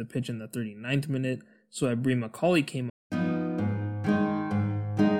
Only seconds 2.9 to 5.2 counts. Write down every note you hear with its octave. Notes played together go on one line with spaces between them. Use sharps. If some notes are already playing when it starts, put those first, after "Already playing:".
F3 B3 D#4
G#2
D#3 G#3 D#4
G#2
D#3 G#3 D#4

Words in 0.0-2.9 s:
pitch in the 39th minute, so Ebrima Colley came